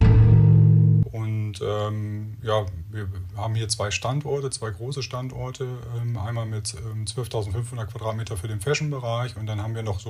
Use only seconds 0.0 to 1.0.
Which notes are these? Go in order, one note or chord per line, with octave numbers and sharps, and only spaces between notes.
A2 D#3